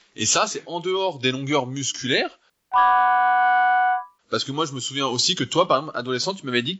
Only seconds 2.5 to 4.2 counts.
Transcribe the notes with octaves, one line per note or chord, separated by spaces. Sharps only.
F#5 B5 D6 G#6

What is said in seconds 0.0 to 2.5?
Et ça, c'est en dehors des longueurs musculaires.